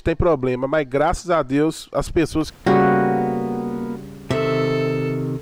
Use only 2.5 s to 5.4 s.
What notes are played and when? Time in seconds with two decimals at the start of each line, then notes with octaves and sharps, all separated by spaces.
2.67 C#3 G3 A#3 B3 F#4 G5
4.31 C3 D#3 A4 E5